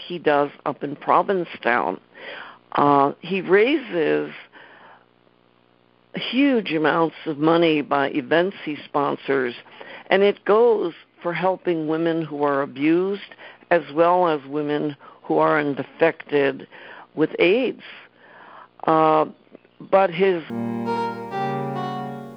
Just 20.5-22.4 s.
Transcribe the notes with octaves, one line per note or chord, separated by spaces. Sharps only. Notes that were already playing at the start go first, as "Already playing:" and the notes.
Already playing: A#2 G3 A#3
A#4
C#3 G3 A#3 G4
F#4